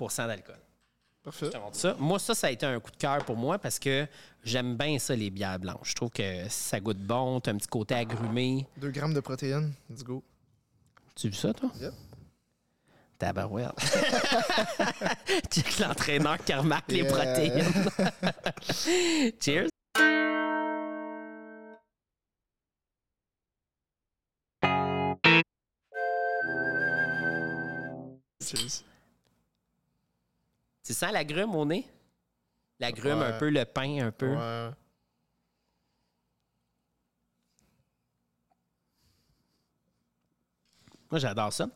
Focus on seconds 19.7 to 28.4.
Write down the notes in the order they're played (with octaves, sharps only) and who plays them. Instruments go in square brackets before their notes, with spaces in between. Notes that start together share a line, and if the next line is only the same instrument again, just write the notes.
[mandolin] A3 D#4
[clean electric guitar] F#2 C#3 G#4
[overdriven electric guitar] E3 [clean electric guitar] A3 A#4
[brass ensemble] A4 C5 F5 [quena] G6
[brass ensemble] E2 C3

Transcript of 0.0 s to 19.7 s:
d'alcool. Parfait. ça. Moi, ça, ça a été un coup de cœur pour moi parce que j'aime bien ça, les bières blanches. Je trouve que ça goûte bon, t'as un petit côté agrumé. 2 grammes de protéines, let's go. Tu as vu ça, toi? Yep. Tabarouette. Check l'entraîneur qui remarque les protéines. Cheers.